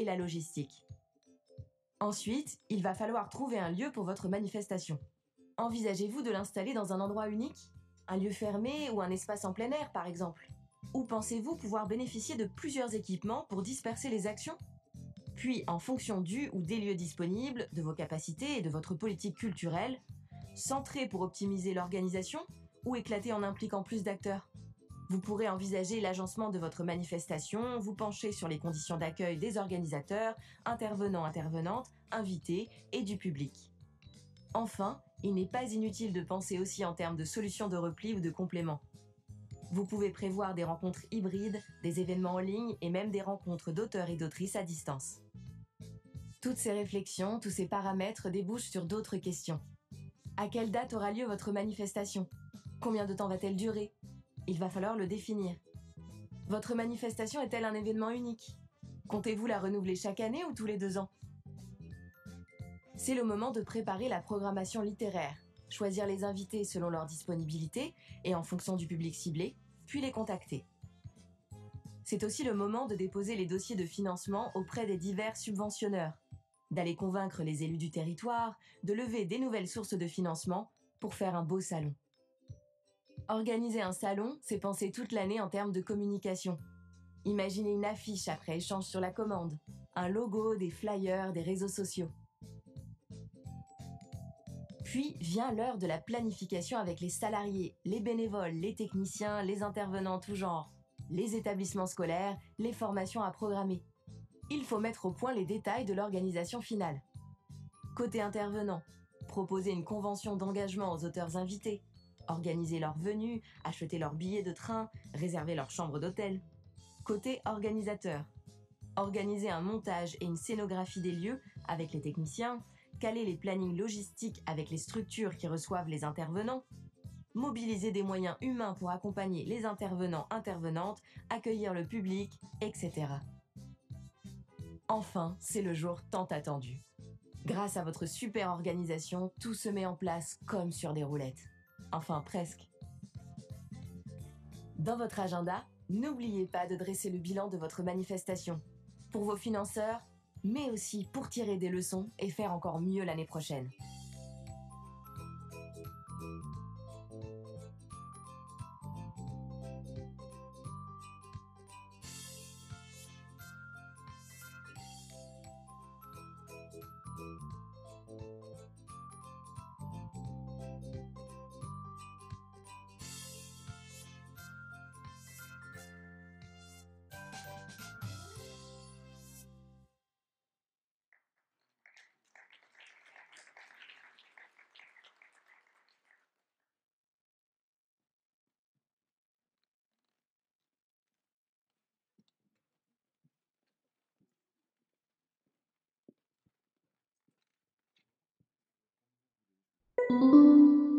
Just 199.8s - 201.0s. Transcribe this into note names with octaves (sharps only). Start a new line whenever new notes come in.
B4
B3
C4
D4